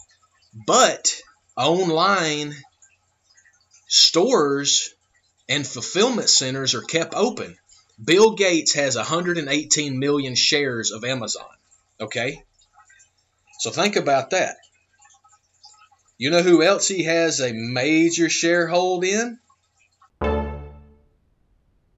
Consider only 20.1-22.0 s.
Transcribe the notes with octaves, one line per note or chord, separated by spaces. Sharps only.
D2 A4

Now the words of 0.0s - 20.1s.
but online stores and fulfillment centers are kept open. Bill Gates has 118 million shares of Amazon. Okay? So think about that. You know who else he has a major sharehold in